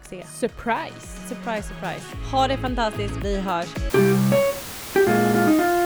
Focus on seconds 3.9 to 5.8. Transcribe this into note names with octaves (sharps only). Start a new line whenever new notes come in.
C3 G3 G4
C#5
G4
A#2 G#3 F4
F4
D#4
F4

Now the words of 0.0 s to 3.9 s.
se. Surprise! Surprise, surprise. Ha det fantastiskt. Vi hörs.